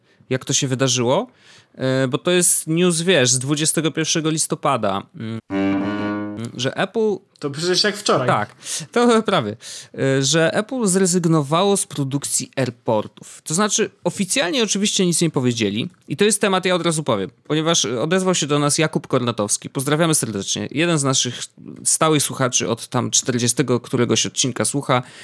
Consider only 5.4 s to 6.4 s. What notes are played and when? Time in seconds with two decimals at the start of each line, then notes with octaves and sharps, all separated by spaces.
5.51 G2
5.81 G#2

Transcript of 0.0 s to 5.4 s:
jak to się wydarzyło, yy, bo to jest news, wiesz, z 21 listopada, yy,